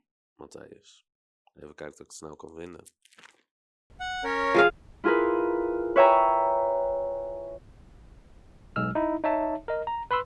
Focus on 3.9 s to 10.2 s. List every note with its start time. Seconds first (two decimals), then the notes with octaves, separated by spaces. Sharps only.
4.00 F#5
4.24 C#4 A#4 C#5
4.55 F3 G#4 F5
5.04 E4 F4 G#4 A#4 B4
5.96 B4 C#5 E5 G5 G#5 A#5
8.76 B1 G#3 E6 F6
8.95 D#4 E4
9.24 D#4 C#5 E5 A5
9.68 A#4 D#5
9.87 A#5
10.11 B4 B5 C6 E6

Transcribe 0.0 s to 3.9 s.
Matthäus. Even kijken of ik het snel kan vinden.